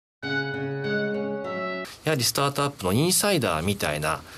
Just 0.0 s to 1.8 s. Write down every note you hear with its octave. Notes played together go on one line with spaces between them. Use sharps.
C#3 F#5
C#3
G#3 F#5
C#4
F#3 E5